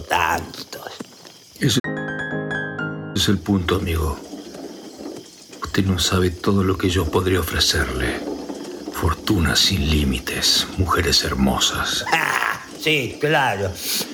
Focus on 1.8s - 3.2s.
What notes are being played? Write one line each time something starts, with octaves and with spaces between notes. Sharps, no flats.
D#3 G#3 C4 A#6
G#6
G6
G#6
D#3 G#3 C4 G#6
G#6
G6
D#3 G#3 C4 F6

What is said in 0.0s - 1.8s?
tantos. Ese